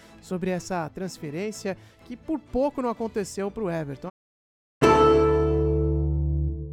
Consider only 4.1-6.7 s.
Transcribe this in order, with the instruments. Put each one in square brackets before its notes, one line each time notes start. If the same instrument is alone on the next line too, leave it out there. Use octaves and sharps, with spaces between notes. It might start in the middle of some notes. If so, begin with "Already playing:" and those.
[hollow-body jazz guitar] D2 E4 A4